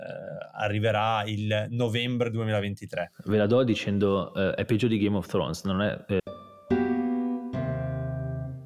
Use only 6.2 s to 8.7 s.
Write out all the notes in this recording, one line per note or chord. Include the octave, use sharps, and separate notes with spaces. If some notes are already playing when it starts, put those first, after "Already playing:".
D5
A#3 B3 F#4 G4
D#2 G#2 C3